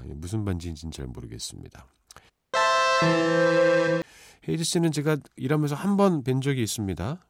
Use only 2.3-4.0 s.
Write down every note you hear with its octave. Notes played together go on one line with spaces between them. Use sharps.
C5 E5 A5
E3 C5